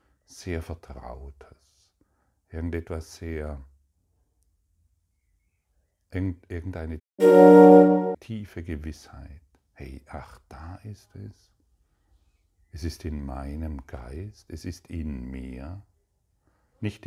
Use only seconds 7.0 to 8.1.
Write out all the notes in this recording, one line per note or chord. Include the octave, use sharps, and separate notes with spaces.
F#3 D4 A#4